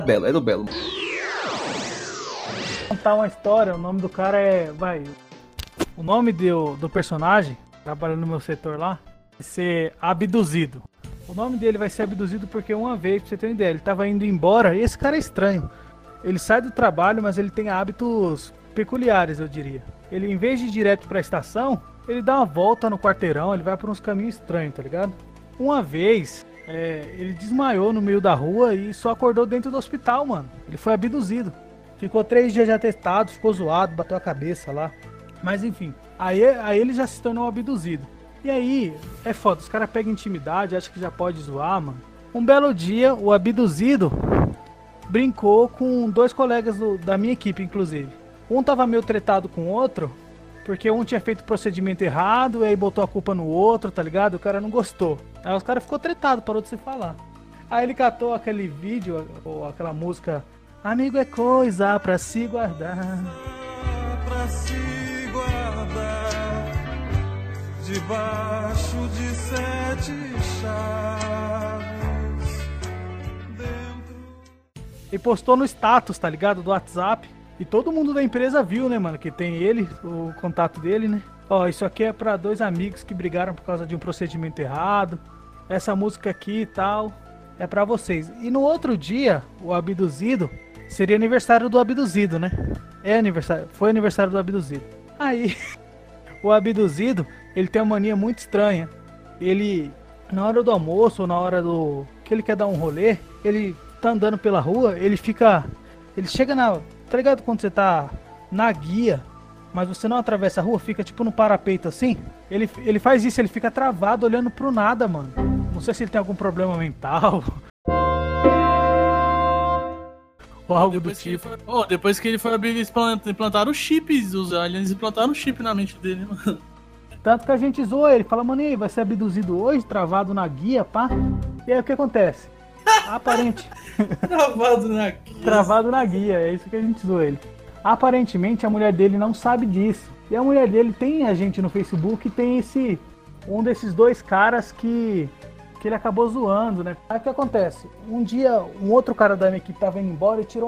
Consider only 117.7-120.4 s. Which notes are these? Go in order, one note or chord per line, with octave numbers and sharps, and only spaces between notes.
D#2 C5 F5
C4 E4